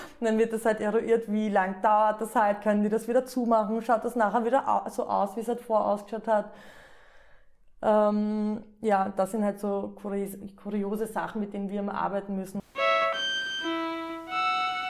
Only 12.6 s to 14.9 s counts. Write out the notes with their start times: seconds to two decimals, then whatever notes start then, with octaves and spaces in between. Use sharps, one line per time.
12.76 C#5 E5
13.14 G6
13.62 E4
14.29 F#5 E6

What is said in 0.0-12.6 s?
dann wird das halt eruiert, wie lang dauert das halt, können die das wieder zumachen, schaut das nachher wieder so aus, wie es halt vorher ausgeschaut hat. Ähm, ja, das sind halt so kuriose Sachen, mit denen wir immer arbeiten müssen.